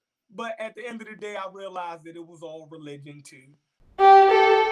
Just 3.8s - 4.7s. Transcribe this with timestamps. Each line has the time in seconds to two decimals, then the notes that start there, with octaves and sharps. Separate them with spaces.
4.00 G4
4.31 A4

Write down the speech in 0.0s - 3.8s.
but at the end of the day, I realized that it was all religion too.